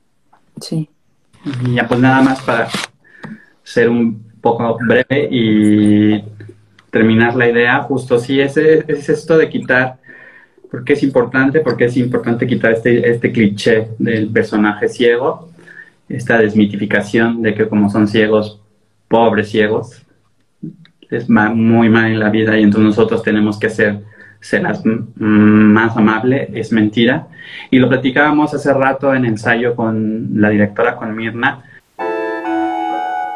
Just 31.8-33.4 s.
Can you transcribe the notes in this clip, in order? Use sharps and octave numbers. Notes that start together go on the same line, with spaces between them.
E4 F4 A4 C5 G5 A5
E4 F#5 A5
G#5
A4 A#4 C#5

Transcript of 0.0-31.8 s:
Sí. Y ya pues nada más para ser un poco breve y terminar la idea, justo sí, es, es esto de quitar, porque es importante, porque es importante quitar este, este cliché del personaje ciego, esta desmitificación de que como son ciegos, pobres ciegos, es muy mal en la vida y entonces nosotros tenemos que ser, más amable, es mentira. Y lo platicábamos hace rato en ensayo con la directora, con Mirna,